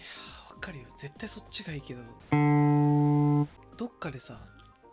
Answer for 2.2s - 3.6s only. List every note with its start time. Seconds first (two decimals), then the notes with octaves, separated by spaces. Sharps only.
2.32 D3